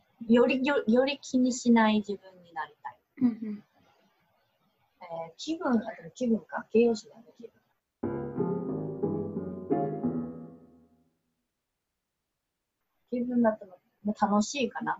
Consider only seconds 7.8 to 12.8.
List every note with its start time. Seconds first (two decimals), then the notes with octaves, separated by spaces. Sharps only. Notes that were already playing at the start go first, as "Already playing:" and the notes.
8.03 C#2
8.36 C3 F3 G#3
8.69 G#1
9.02 G2 E3 G#3
9.36 F#2
9.69 D#3 G#3 C#4 F4
10.03 E2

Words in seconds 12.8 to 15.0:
気分だと楽しいかな。